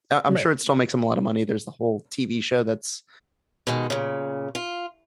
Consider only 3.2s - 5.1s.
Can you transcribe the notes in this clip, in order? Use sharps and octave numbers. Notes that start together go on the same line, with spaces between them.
B2 D#3 G#3
A#2 C#3
F4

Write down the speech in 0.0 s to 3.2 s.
I- I'm Right. sure it still makes them a lot of money. There's the whole TV show that's